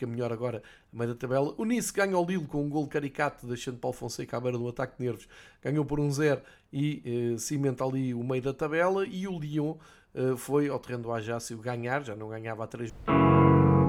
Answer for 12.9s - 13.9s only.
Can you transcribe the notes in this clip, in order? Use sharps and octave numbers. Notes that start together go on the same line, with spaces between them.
F#2 C#3 E3 A3